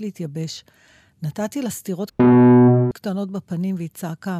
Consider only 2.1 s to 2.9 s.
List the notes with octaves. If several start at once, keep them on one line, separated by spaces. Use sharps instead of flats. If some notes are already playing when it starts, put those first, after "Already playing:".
B2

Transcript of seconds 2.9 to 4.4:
קטנות בפנים והיא צעקה,